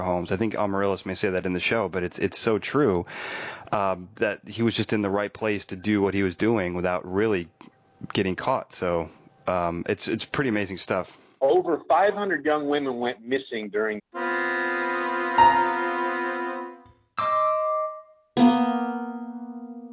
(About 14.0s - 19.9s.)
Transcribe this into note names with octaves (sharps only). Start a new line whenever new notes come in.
B3 C4 F4
A#5
D#5 C6 D6 E6
A#3 B3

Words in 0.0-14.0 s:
Holmes. I think Amaryllis may say that in the show, but it's, it's so true, um, that he was just in the right place to do what he was doing without really getting caught. So, um, it's, it's pretty amazing stuff over 500 young women went missing during